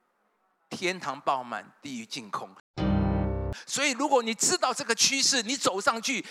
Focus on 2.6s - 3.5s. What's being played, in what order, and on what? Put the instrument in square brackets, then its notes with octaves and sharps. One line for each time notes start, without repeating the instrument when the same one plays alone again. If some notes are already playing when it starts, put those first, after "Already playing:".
[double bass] C2 G2 [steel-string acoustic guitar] D#3 F3 G3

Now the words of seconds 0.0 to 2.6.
天堂爆满，地狱净空。